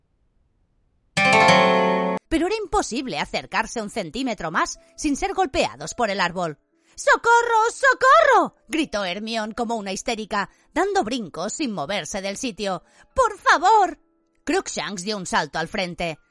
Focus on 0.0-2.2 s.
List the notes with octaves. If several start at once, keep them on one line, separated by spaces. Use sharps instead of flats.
G3
C4
A3
F4
F#3